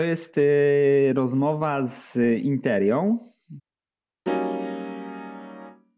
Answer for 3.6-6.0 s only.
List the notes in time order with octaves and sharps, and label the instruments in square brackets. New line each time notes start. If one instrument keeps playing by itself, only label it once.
[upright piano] F#3 G3 A#3 C#4 D#4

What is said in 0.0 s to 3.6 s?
jest y, rozmowa z Interią